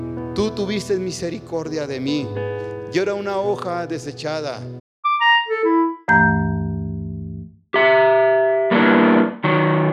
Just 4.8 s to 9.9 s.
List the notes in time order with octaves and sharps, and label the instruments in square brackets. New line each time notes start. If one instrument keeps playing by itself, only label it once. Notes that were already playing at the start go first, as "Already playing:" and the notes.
[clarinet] D6
A#5
A4
E4
[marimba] D2 G2 E3 A3 A#5 G6
[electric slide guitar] G4 E5
G3 A#3 B3 C#4 D4 E4
D#3 F#3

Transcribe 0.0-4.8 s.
Tú tuviste misericordia de mí. Yo era una hoja desechada.